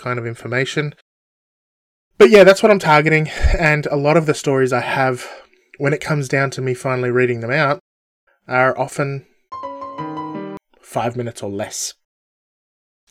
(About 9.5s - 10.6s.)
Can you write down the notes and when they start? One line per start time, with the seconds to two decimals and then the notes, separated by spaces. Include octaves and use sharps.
9.52 C6
9.63 C#4 B5
9.81 C6
9.98 D#3 B5
10.17 B5
10.35 G3